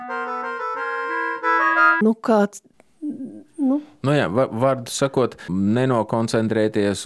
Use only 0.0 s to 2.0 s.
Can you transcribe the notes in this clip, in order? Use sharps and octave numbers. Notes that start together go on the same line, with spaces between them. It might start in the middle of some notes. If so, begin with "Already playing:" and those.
Already playing: B3
A#4 C5
A4 B4
A#4 C5
A4 B4
C#4 A#4 C5
E4
E4 A4 B4
C#5 D#5
D#5 F5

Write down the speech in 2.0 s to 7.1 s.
Nu, kāds, Nu. Nu jā, vārdu sakot, nenokoncentrēties